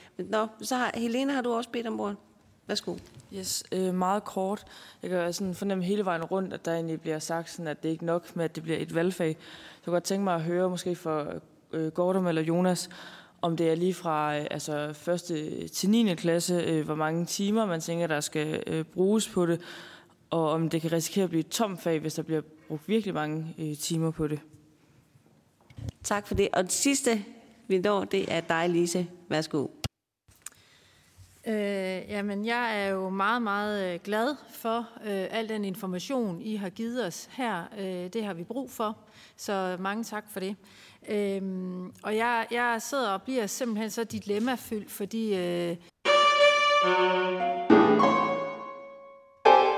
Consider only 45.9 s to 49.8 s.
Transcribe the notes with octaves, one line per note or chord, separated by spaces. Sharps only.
D5
D5
F#3
F5
A2 E3 D4 G4 G#4
C#5 C6 C#6
G4 A4 C5 D5 G#5 A5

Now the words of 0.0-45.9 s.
Men, nå, så har, Helena, har du også bedt om ordet? Værsgo. Yes, øh, meget kort. Jeg kan sådan fornemme hele vejen rundt, at der egentlig bliver sagt, sådan, at det ikke nok med, at det bliver et valgfag. Jeg kunne godt tænke mig at høre, måske for øh, Gordon eller Jonas, om det er lige fra øh, altså 1. til 9. klasse, øh, hvor mange timer man tænker, der skal øh, bruges på det, og om det kan risikere at blive et tomt fag, hvis der bliver brugt virkelig mange øh, timer på det. Tak for det. Og det sidste, vi når, det er dig, Lise. Værsgo. Øh, jamen, jeg er jo meget, meget øh, glad for øh, al den information, I har givet os her. Øh, det har vi brug for, så mange tak for det. Øh, og jeg, jeg sidder og bliver simpelthen så dilemmafyldt, fordi øh,